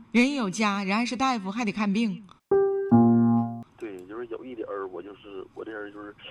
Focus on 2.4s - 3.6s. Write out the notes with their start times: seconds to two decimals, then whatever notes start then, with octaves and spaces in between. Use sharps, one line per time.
2.51 G4
2.91 A#2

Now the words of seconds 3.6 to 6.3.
对，就是有一点儿，我就是我这人就是